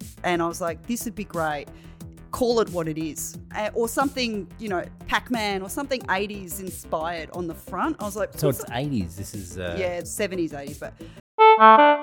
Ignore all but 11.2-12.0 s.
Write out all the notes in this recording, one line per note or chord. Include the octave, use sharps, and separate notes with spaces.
A4
A3
D4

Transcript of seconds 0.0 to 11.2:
and I was like this would be great call it what it is Uh, or something you know Pac-Man or something 80s inspired on the front I was like So "Put it's 80s. This is. Uh, yeah, 70s, 80s, but